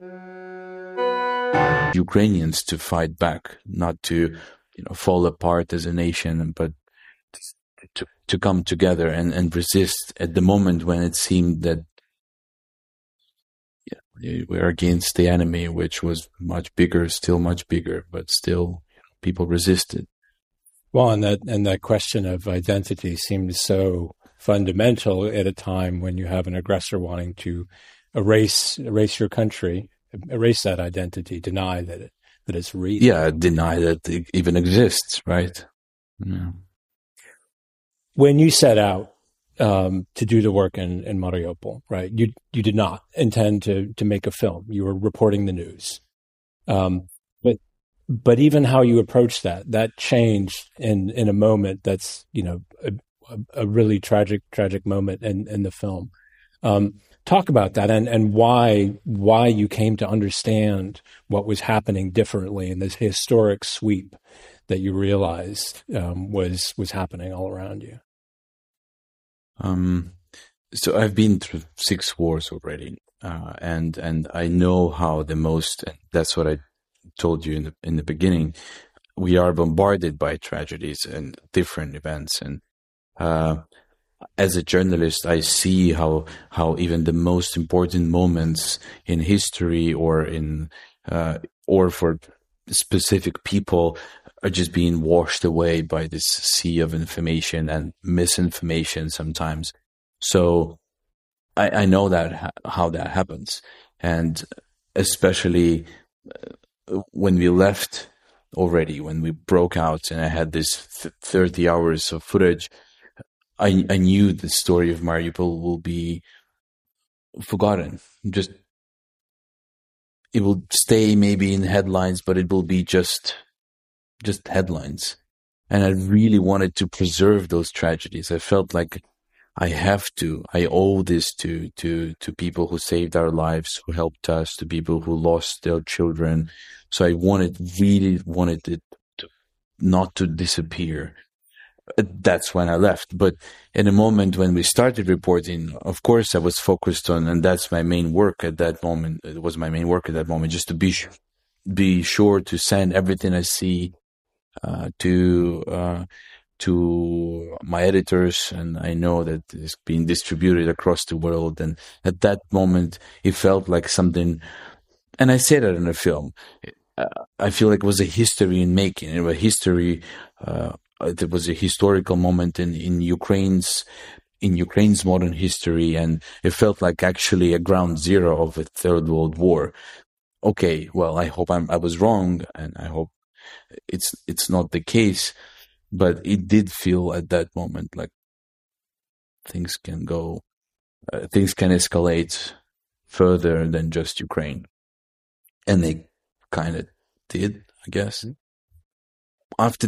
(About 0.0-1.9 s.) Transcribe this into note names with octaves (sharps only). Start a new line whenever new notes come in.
F#3
B3 B4
D#2 B2 D3 D#4 G5 A5